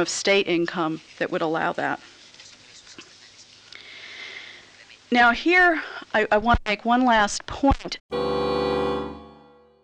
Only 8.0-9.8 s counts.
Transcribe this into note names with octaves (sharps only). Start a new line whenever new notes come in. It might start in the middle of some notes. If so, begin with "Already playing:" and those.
D2 F3 C#4 G4 B4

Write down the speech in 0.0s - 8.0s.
of state income that would allow that. Now, here I, I want to make one last point